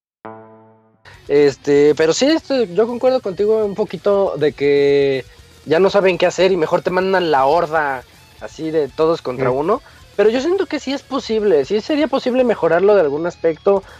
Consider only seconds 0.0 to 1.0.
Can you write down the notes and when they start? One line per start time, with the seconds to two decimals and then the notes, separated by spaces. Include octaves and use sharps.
0.25 A2